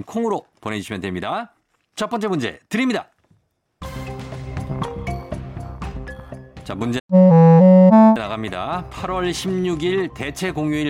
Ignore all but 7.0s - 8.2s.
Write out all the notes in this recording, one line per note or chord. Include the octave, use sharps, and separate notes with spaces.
F#3
E3
F#3
A3